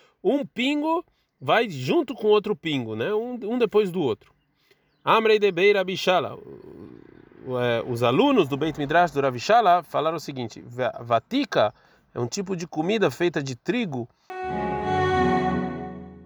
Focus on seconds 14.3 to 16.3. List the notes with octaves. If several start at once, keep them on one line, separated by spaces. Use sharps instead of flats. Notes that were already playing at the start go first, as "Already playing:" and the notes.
Already playing: F#4
D2 C#3 F3 G#3
F#2 D3 F#3 F#4
E2 C#3 F#3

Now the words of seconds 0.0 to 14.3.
um pingo vai junto com outro pingo, né? um, um depois do outro. Amrei de Beira Bishala. É, os alunos do Beit Midrash do Ravishala falaram o seguinte: vatica é um tipo de comida feita de trigo